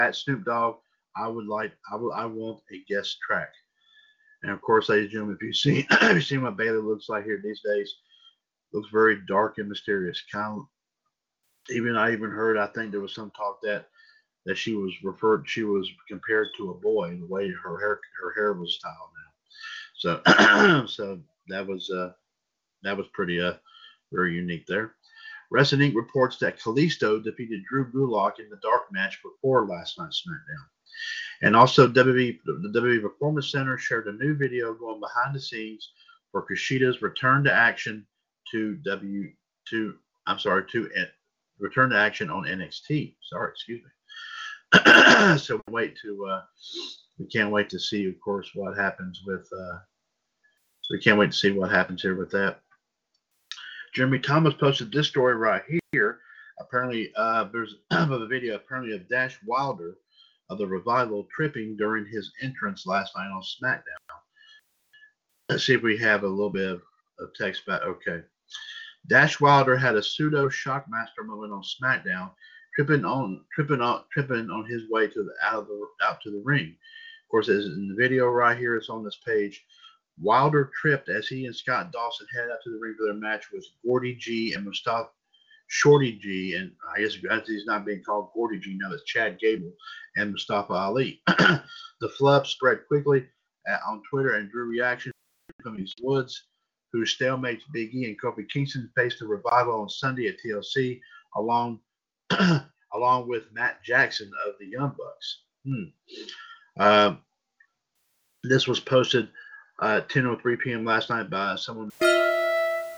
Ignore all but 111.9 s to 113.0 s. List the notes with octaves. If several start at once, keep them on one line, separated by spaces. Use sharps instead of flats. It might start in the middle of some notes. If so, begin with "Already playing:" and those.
F4 D#5 E5 F6